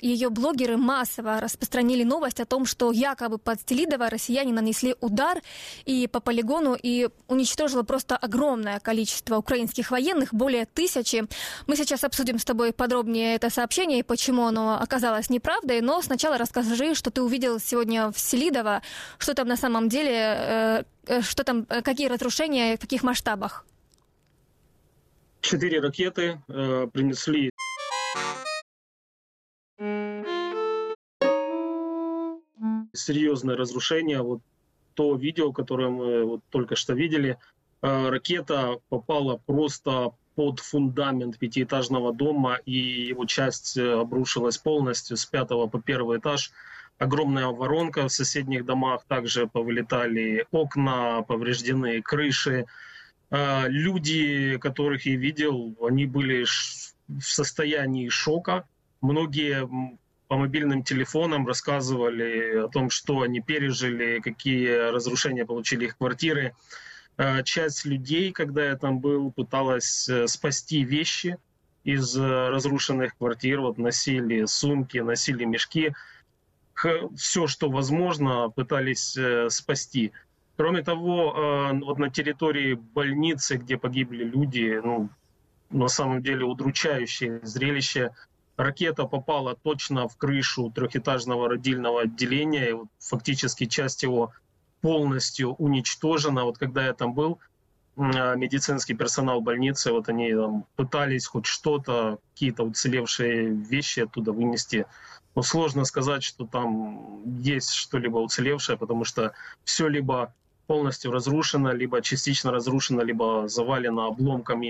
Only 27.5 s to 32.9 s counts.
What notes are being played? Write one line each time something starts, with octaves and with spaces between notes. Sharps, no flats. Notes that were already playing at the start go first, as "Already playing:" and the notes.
C6
C#5 D5
C5 G#5 B5
D3 F#3 A#3
C4
D#5 D#6
G#3
F4
A4
D#4 C#5
E4
A3